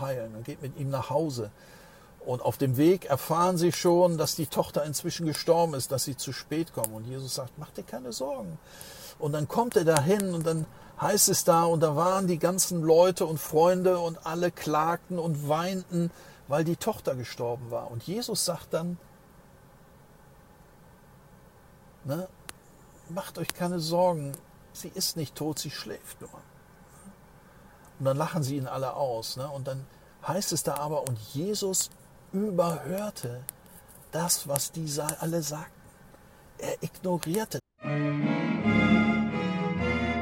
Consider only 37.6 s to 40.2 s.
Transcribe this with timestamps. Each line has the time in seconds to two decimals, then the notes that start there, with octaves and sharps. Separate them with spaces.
37.82 D3 D#5
38.20 E3 G#3 A#3 C#4 E4
38.61 D2 A2 F3 G#3 G#4 F5
39.28 E3 F#3 G#4
39.76 E2 A#2 B3 F4 F5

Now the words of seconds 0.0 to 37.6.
heilen. Er geht mit ihm nach Hause. Und auf dem Weg erfahren sie schon, dass die Tochter inzwischen gestorben ist, dass sie zu spät kommen. Und Jesus sagt, mach dir keine Sorgen. Und dann kommt er dahin und dann heißt es da, und da waren die ganzen Leute und Freunde und alle klagten und weinten weil die Tochter gestorben war. Und Jesus sagt dann, ne, macht euch keine Sorgen, sie ist nicht tot, sie schläft nur. Und dann lachen sie ihn alle aus. Ne? Und dann heißt es da aber, und Jesus überhörte das, was die alle sagten. Er ignorierte